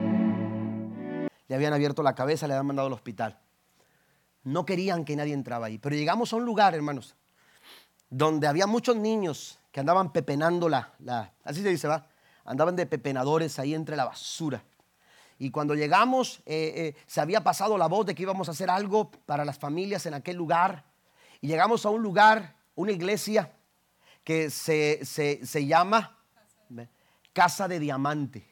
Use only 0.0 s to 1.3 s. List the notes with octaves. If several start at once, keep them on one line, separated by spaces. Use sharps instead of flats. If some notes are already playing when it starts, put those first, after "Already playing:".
Already playing: A2 F#3 A3 C#4 E4
E3 B3 D4 F#4